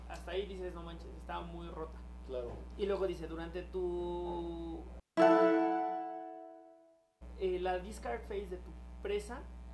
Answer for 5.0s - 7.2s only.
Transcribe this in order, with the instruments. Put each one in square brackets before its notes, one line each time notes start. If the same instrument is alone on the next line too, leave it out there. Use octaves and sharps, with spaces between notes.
[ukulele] E4 A4 F#5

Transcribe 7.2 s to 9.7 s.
eh, la discard phase de tu presa,